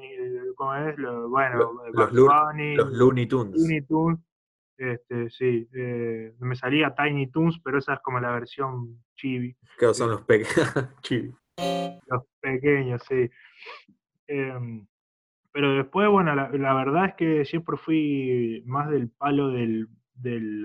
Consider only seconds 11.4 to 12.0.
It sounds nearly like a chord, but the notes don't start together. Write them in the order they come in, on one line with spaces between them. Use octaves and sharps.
F3 C#4 G4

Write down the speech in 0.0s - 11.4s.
¿cómo es? Los, bueno, Los, Bugs Lu- Bunny, los Looney Tunes. Looney Tunes, este, sí, eh, me salía Tiny Toons, pero esa es como la versión chibi, Que son los pequeños. Chibi.